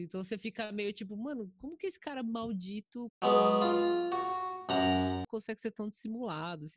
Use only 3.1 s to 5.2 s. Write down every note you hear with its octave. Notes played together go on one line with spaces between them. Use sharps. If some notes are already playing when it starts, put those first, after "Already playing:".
F#3 G#3 B3
F4
F#4
F#2 F#5 A#5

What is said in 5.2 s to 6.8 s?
consegue ser tão dissimulado? Assim,